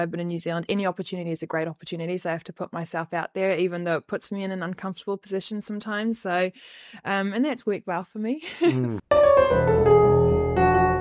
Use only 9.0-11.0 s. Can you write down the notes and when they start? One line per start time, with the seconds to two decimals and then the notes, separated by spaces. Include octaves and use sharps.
9.11 D5
9.23 C#5
9.37 C5
9.50 E1 B4
9.67 A4
9.77 E1
9.86 G#4
10.03 E1
10.30 E1
10.56 F3 F#4
10.74 F#4